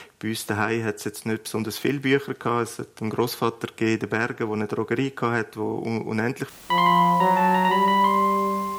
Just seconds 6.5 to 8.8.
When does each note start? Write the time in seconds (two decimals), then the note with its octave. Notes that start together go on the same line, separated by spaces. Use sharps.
6.70 F3 B5
6.78 C6
6.86 B5
7.20 F#3 A#5
7.37 A5
7.54 A#5
7.65 A#5
7.71 G3 B5
7.88 B5
8.04 C6